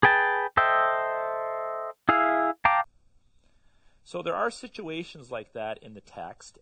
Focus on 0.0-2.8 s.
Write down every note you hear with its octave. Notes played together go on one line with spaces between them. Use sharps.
G#4 B4 G5 A5
A4 C5 D#5 E5 G5
E4 G#4 E5 F5
F5 G5 A5 A#5 D6